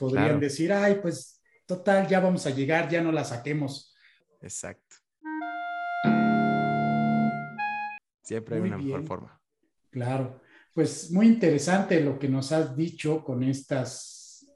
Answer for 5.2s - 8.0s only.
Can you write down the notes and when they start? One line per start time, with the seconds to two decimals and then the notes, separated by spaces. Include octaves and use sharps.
5.24 D#4
5.41 F5
6.05 D2 A2
7.58 G#5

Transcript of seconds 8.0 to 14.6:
Siempre hay una mejor forma. Claro. Pues muy interesante lo que nos has dicho con estas